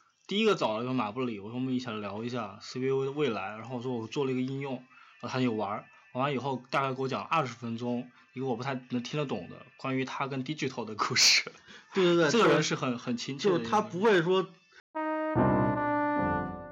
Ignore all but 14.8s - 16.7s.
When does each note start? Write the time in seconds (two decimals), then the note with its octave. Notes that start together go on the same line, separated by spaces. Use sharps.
14.96 D#4
15.36 C2 A#2 G3 C4 D4 D#4
15.76 D4
16.16 G1 F2 D3 G3 C4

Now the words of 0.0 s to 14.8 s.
第一个找了个马布里，我说我们一起来聊一下 CBA 的未来，然后我说我做了一个应用，然后他就玩。玩完以后，大概给我讲二十分钟一个我不太能听得懂的关于他跟 digital 的故事。对 对对， 这个人是很很亲切的。就是他不会说，